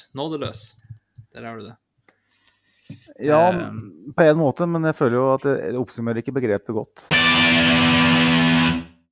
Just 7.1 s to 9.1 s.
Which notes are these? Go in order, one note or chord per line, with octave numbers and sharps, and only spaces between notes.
E2 D5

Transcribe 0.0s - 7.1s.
Nådeløs. Der har du det. Ja, Eh, på en måte, men jeg føler jo at det, oppsummerer ikke begrepet godt.